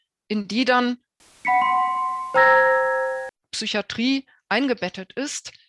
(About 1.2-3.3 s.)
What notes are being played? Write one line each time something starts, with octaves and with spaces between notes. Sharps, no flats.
F#5 B5 B6 C#7
C6
C5 G5 A#5 E6 G#6 A#6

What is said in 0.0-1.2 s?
in die dann